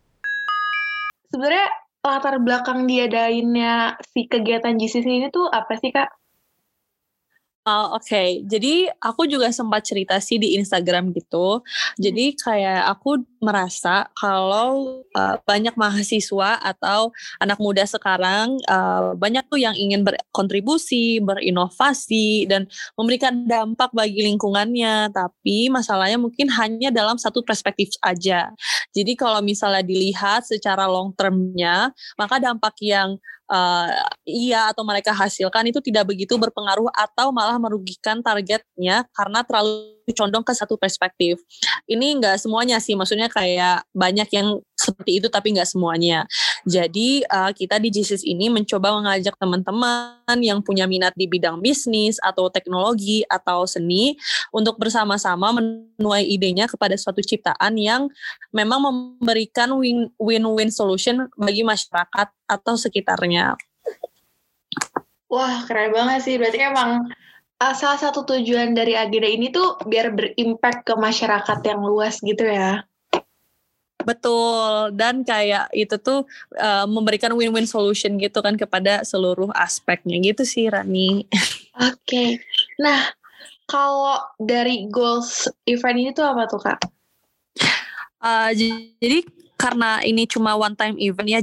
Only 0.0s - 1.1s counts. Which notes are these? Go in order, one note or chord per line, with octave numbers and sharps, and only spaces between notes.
G#6
D#6
D7